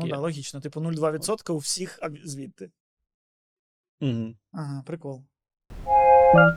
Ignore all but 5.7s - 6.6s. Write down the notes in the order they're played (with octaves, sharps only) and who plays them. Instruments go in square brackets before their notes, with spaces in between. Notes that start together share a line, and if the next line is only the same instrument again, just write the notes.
[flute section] C5 F5 G#5
[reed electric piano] E3 D5 F6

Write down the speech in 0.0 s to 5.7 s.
да, є. логічно. Типу 0,2% у всіх звідти. Мгм. Ага, прикол.